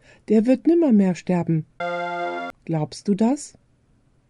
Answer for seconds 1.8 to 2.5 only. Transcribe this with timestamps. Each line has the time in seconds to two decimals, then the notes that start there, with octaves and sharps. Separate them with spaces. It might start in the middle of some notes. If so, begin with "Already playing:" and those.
Already playing: F3 F5
2.20 F2